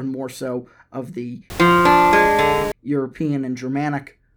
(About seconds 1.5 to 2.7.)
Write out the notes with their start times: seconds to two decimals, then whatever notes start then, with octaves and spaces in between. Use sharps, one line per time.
1.59 F3
1.85 D4
2.13 G#3
2.39 D3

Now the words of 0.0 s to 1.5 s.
more so of the